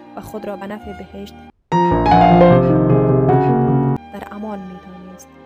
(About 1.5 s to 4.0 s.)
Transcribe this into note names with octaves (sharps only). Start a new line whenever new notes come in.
F3 A#5
A#1
G#5
A#1 F#5
F5
F3
C5
C3
D#3
C3 G#4
C3
C#3 F#4
A#3
C#3